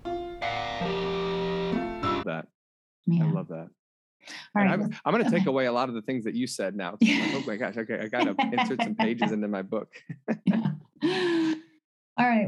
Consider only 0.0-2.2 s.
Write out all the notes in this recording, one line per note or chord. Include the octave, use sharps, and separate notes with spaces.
F4
D5 F5 F#5 C7
F3 G4 A#4
A3 F4
G2 C#4 F4 E6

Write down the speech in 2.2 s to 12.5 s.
that yeah. i love that All right. I'm, I'm going to take away a lot of the things that you said now. oh my gosh. Okay. I got to insert some pages into my book. yeah. All right.